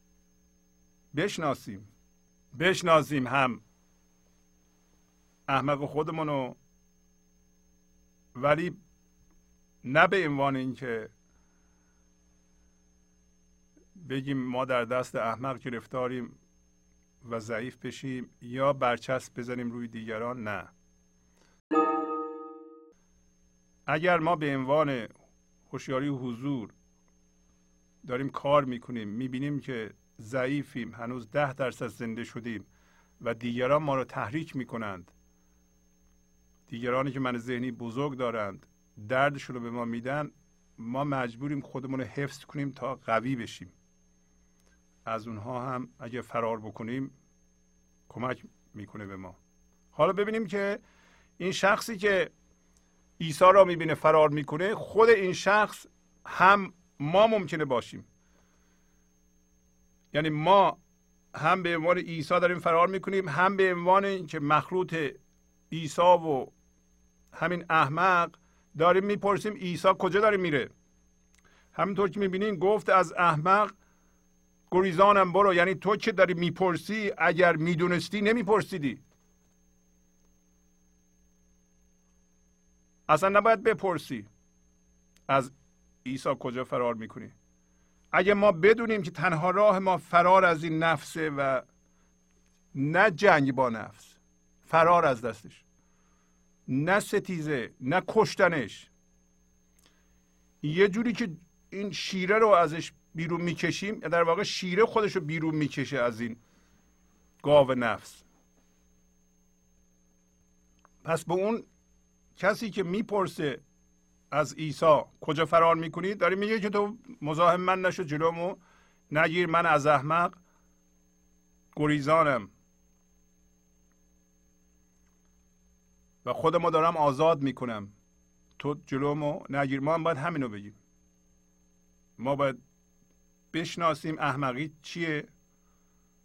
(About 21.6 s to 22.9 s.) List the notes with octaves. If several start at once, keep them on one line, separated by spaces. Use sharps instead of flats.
D#4 E4 A#4 G5 D#6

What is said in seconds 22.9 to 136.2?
اگر ما به عنوان هوشیاری حضور داریم کار می‌کنیم می‌بینیم که ضعیفیم. هنوز ده درصد زنده شدیم و دیگران ما رو تحریک می‌کنند. دیگرانی که من ذهنی بزرگ دارند دردشون رو به ما میدن ما مجبوریم خودمون رو حفظ کنیم تا قوی بشیم. از اونها هم اگه فرار بکنیم کمک می‌کنه به ما. حالا ببینیم که این شخصی که عیسی را می‌بینه فرار می‌کنه خود این شخص هم ما ممکنه باشیم. یعنی ما هم به عنوان عیسی داریم فرار می‌کنیم هم به عنوان اینکه مخلوط عیسی و همین احمق داریم می‌پرسیم عیسی کجا داره میره. همینطور که می‌بینیم گفت از احمق گریزانم برو یعنی تو که داری می‌پرسی؟ اگر می‌دونستی نمیپرسیدی. اصلا نباید بپرسی از عیسی کجا فرار می‌کنی. اگه ما بدونیم که تنها راه ما فرار از این نفسه و نه جنگ با نفس فرار از دستش نه ستیزه نه کشتنش. یه جوری که این شیره رو ازش بیرون می‌کشیم در واقع شیره خودش رو بیرون می‌کشه از این گاو نفس. پس به اون کسی که می‌پرسه از عیسی. کجا فرار می‌کنی؟ داری میگه که تو مزاحم من نشو جلومو نگیر من از احمق. گریزانم. و خودمو دارم آزاد می‌کنم. تو جلومو نگیر. ما هم باید همینو بگیم. ما باید بشناسیم احمقی چیه